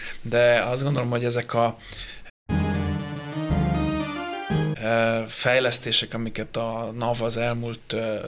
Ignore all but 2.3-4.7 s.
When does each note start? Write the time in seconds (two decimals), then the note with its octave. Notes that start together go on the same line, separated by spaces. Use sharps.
2.49 F2 D#3 G3 G#3 D4
2.74 D3
2.99 D3
3.16 D3
3.32 D#3
3.49 D2 D3 F3 G3
3.74 D#4
4.00 D4
4.16 F4
4.33 G4
4.50 D#3 G#3 G#4